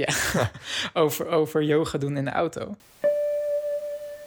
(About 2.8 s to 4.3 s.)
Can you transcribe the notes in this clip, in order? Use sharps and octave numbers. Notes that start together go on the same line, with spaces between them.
D5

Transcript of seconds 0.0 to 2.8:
Ja, over, over yoga doen in de auto.